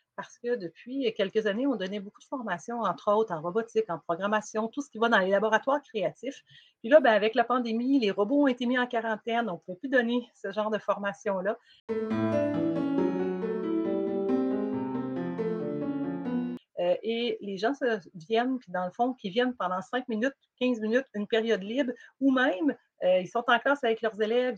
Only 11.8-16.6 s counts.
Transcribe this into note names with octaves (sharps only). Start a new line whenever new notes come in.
A3
A2
D4
E3
C#4
F#3
F#4
A3
E4
G3
G3
C4
G#3
C3
C4
F3
A3
D3
C#4
F3
B3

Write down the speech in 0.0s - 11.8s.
parce que depuis quelques années, on donnait beaucoup de formations, entre autres en robotique, en programmation, tout ce qui va dans les laboratoires créatifs. Puis là, ben, avec la pandémie, les robots ont été mis en quarantaine, on ne pouvait plus donner ce genre de formation-là.